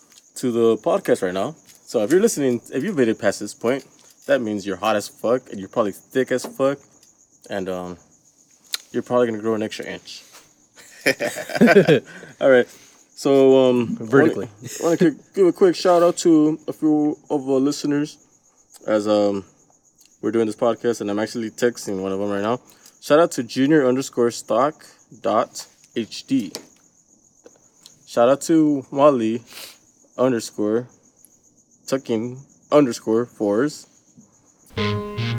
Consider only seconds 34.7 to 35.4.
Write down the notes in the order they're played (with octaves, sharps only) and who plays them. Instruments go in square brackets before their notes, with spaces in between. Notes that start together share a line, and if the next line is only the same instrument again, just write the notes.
[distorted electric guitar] G#2 [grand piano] G#3
[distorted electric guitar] A#2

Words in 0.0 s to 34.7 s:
to the podcast right now. So if you're listening, if you've made it past this point, that means you're hot as fuck and you're probably thick as fuck, and um, you're probably gonna grow an extra inch. All right. So um, Vertically. I want to give a quick shout out to a few of our listeners as um we're doing this podcast and I'm actually texting one of them right now. Shout out to junior underscore stock dot HD. Shout out to Wally underscore tucking underscore fours.